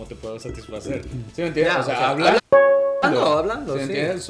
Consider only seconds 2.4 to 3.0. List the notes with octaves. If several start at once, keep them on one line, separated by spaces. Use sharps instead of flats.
C#5